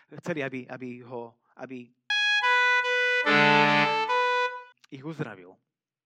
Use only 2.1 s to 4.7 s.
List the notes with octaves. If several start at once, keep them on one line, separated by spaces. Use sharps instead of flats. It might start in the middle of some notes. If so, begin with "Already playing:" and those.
Already playing: G#5
B4
B4
D3 G#3 D4 A4
A4
B4